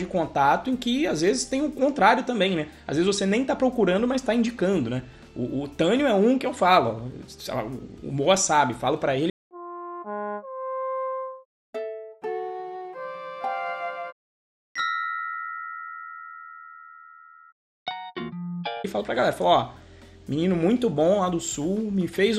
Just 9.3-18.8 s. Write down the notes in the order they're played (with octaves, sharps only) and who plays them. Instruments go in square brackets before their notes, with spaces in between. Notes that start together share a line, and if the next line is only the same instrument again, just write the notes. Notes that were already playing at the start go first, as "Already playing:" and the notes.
[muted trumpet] F4
G#3
C5
[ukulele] A4 E5
[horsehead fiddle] F#4 [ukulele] A4
[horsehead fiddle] C5 D5
[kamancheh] F5 [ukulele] G5
[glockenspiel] E6 F6 A#6 B6
[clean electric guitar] F#5 A#5
E2 A#3 C4 F4 F#4
F3
A#4 D5 F5 G5 G#5